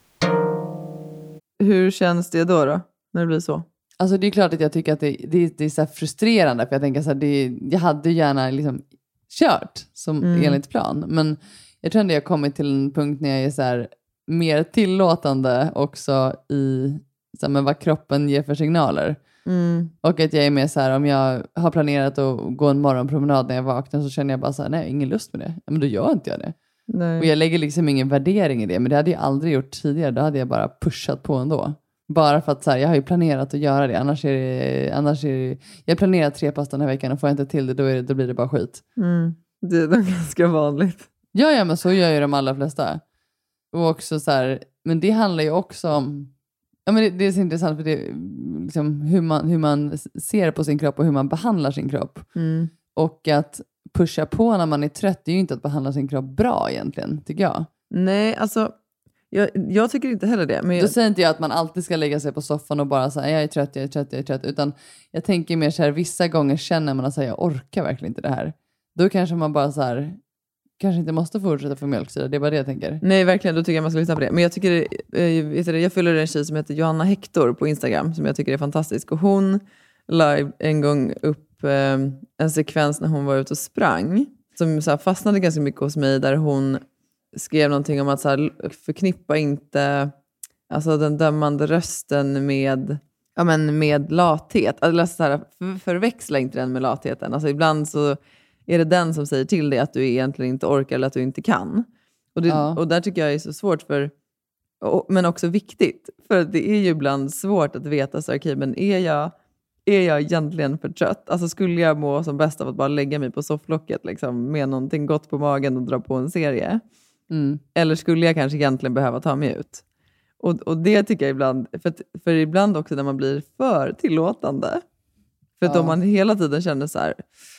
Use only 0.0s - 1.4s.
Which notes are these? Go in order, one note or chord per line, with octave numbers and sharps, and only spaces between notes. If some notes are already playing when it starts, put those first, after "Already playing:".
D#3 F3 F#3 D4 F#4 A#4